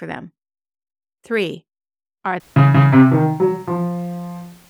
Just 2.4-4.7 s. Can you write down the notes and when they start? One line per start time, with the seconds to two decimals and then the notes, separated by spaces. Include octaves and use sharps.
2.56 C#3
2.74 C#3
2.92 C3
3.11 D#3
3.40 F#3
3.67 F3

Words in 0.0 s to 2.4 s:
for them? Three, Are